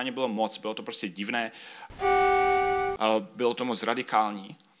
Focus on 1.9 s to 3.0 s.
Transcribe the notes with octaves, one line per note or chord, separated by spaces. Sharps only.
G4 F#5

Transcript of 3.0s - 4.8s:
bylo to moc radikální.